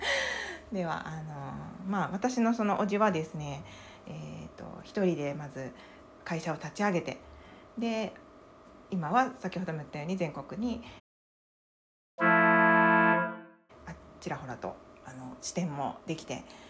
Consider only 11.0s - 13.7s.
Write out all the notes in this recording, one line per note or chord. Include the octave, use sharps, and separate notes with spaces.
F3 A3 E4